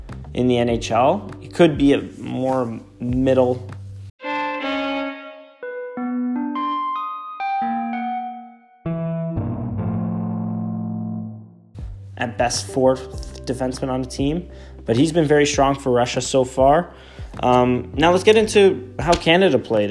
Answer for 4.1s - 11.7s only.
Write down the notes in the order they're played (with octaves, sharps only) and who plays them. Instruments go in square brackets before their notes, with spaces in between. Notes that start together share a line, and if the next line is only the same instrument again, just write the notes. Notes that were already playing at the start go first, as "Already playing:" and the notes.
[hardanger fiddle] D4 C5
C#4 D#5
[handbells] B4
B3
D4
C6
D#6
G5
A#3
F#5
[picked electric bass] E3
B1 G2 A#2
A2 F3